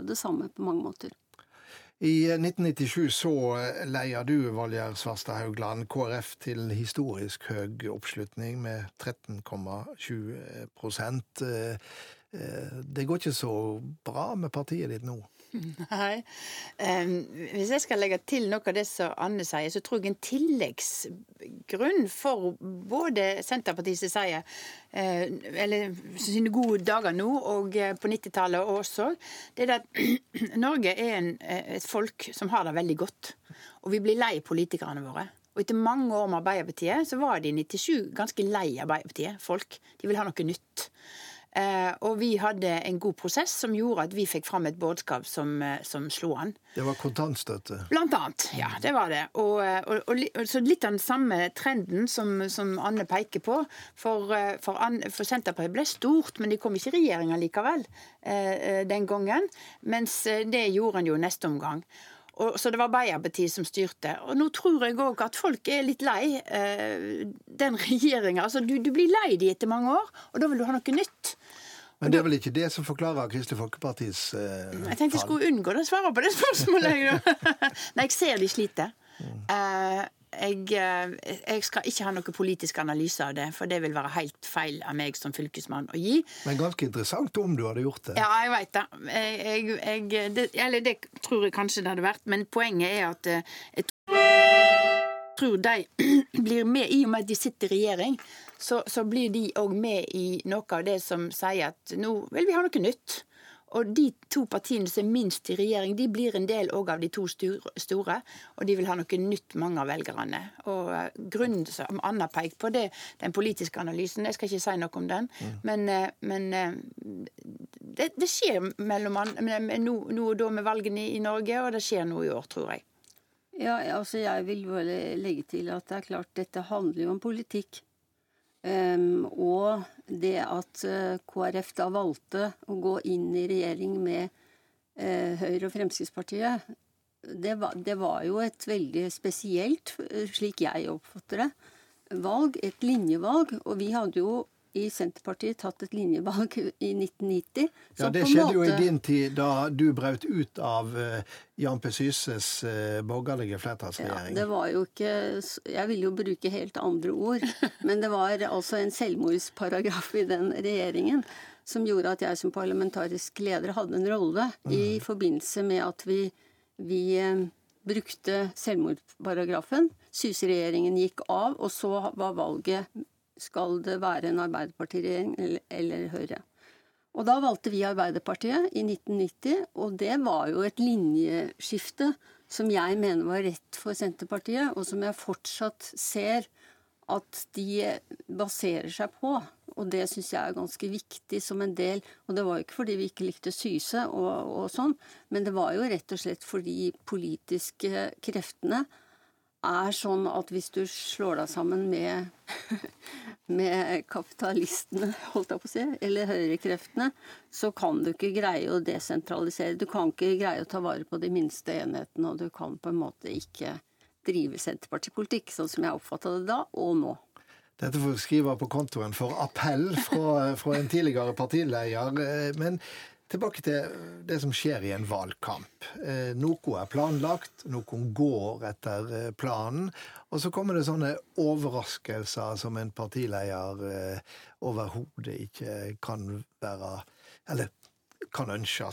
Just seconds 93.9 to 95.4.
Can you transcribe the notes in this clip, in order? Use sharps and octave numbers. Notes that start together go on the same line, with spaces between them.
G4 E5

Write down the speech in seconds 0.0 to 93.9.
jo det samme på mange måter. I 1997 så leier du, Valgerd Svarstad Haugland, KrF til historisk høy oppslutning med 13,7% Det går ikke så bra med partiet ditt nå? Nei. Um, hvis jeg skal legge til noe av det som Anne sier, så tror jeg en tilleggsgrunn for både Senterpartiet som sier uh, eller sine gode dager nå, og uh, på 90-tallet også, det er at Norge er en, eh, et folk som har det veldig godt. Og vi blir lei politikerne våre. Og etter mange år med Arbeiderpartiet, så var de i 97 ganske lei Arbeiderpartiet. Folk. De vil ha noe nytt. Eh, og vi hadde en god prosess som gjorde at vi fikk fram et budskap som, eh, som slo an. Det var kontantstøtte? Blant annet, ja. Det var det. Og, eh, og, og så litt av den samme trenden som, som Anne peker på. For, for, for, Senterpartiet ble stort, men de kom ikke i regjeringa likevel eh, den gangen. Mens det gjorde en jo neste omgang. Og, så det var Arbeiderpartiet som styrte. Og nå tror jeg òg at folk er litt lei eh, den regjeringa. Altså, du, du, blir lei de etter mange år, og da vil du ha noe nytt. Men det er vel ikke det som forklarer Kristelig Folkepartis eh, Jeg tenkte jeg skulle unngå å svare på det spørsmålet. Nei, jeg ser de sliter. Mm. Eh, jeg, eh, jeg, skal ikke ha noen politisk analyse av det, for det vil være helt feil av meg som fylkesmann å gi. Men ganske interessant om du hadde gjort det. Ja, jeg veit det. Jeg, jeg, det. Eller det tror jeg kanskje det hadde vært, men poenget er at eh, jeg